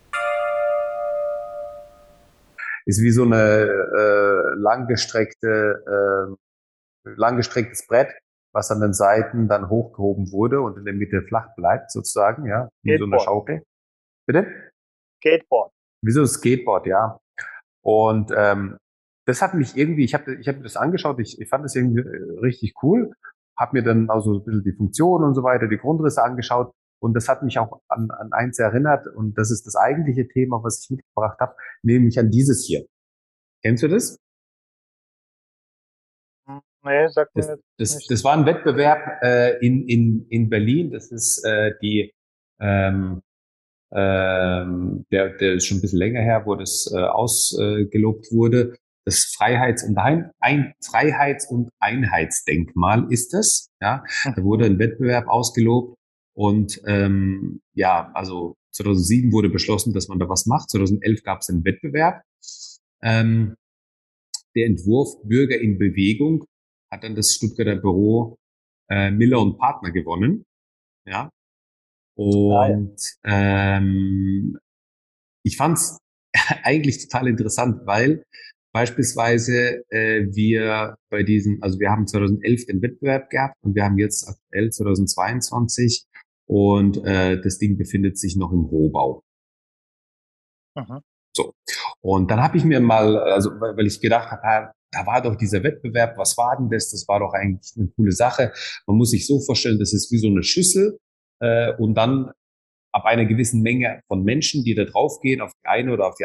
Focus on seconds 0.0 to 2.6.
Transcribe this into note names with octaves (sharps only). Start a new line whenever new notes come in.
D5 F5 D#6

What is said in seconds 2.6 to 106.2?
ist wie so eine äh, langgestreckte, äh, langgestrecktes Brett, was an den Seiten dann hochgehoben wurde und in der Mitte flach bleibt, sozusagen, ja, wie so eine Schaukel. Bitte? Skateboard. Wie so ein Skateboard, ja. Und ähm, das hat mich irgendwie, ich habe ich hab mir das angeschaut, ich, ich fand das irgendwie äh, richtig cool, habe mir dann auch so ein bisschen die Funktion und so weiter, die Grundrisse angeschaut und das hat mich auch an, an eins erinnert und das ist das eigentliche Thema, was ich mitgebracht habe, nämlich an dieses hier. Kennst du das? Hm, nee, sag mir das, das, das war ein Wettbewerb äh, in, in, in Berlin. Das ist äh, die ähm, ähm, der, der ist schon ein bisschen länger her, wo das äh, ausgelobt wurde. Das Freiheits- und, Ein Ein Freiheits- und Einheitsdenkmal ist es. Ja, da wurde ein Wettbewerb ausgelobt und ähm, ja, also 2007 wurde beschlossen, dass man da was macht. 2011 gab es einen Wettbewerb. Ähm, der Entwurf Bürger in Bewegung hat dann das Stuttgarter Büro äh, Miller und Partner gewonnen. Ja. Und ah, ähm, ich fand's eigentlich total interessant, weil Beispielsweise äh, wir bei diesem, also wir haben 2011 den Wettbewerb gehabt und wir haben jetzt aktuell 2022 und äh, das Ding befindet sich noch im Rohbau. Aha. So. Und dann habe ich mir mal, also weil, weil ich gedacht habe, da war doch dieser Wettbewerb, was war denn das? Das war doch eigentlich eine coole Sache. Man muss sich so vorstellen, das ist wie so eine Schüssel äh, und dann ab einer gewissen Menge von Menschen, die da draufgehen, auf die eine oder auf die